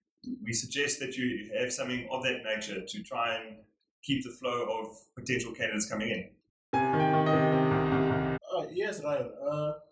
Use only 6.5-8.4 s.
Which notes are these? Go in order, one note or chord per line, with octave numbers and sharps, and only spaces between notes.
C3 G#5
D#3
G5
D#3
D#5
C3
C3
C2
C2
C2